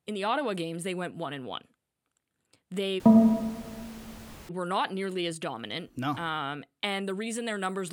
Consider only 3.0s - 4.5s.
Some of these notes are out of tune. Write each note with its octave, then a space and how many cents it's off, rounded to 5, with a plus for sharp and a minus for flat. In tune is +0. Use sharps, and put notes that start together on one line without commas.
A3 +30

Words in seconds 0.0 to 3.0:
in the Ottawa games, they went one and one. They